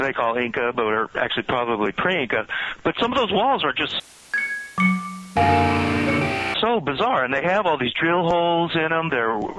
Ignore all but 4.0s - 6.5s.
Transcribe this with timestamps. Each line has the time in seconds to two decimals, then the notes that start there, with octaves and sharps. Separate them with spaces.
4.34 G#6 C#7
4.78 F#3 D6 C#7
5.37 F#2 D3 A#3 A#4 F5 G#5
6.07 C#5 C#7
6.21 E4 G4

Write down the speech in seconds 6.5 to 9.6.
so bizarre, and they have all these drill holes in them. They're